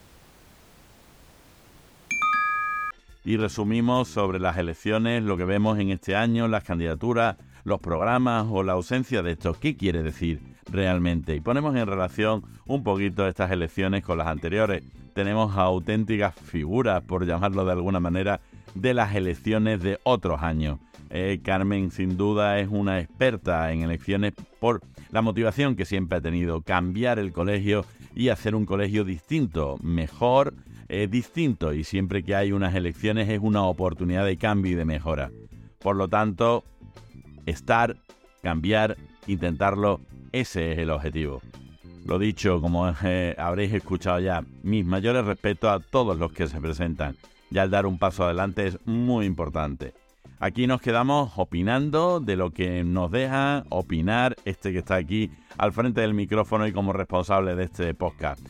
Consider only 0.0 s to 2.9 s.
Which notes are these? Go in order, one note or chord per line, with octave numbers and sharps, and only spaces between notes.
D7
D#6
G#6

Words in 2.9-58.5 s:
Y resumimos sobre las elecciones, lo que vemos en este año, las candidaturas, los programas o la ausencia de esto. ¿Qué quiere decir realmente? Y ponemos en relación un poquito estas elecciones con las anteriores. Tenemos auténticas figuras, por llamarlo de alguna manera, de las elecciones de otros años. Eh, Carmen sin duda es una experta en elecciones por la motivación que siempre ha tenido, cambiar el colegio y hacer un colegio distinto, mejor, eh, distinto, y siempre que hay unas elecciones es una oportunidad de cambio y de mejora. Por lo tanto, estar, cambiar, intentarlo, ese es el objetivo. Lo dicho, como eh, habréis escuchado ya, mis mayores respetos a todos los que se presentan. Ya el dar un paso adelante es muy importante. Aquí nos quedamos opinando de lo que nos deja opinar este que está aquí al frente del micrófono y como responsable de este podcast.